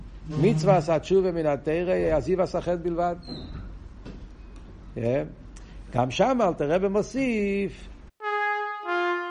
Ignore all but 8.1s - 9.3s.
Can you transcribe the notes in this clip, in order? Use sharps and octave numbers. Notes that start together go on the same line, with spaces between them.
G#4
F4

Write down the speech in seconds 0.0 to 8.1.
מצווה עשה תשובה מן התרא, עזיב הסחט בלבד. כן? גם שם אלתר רבי מוסיף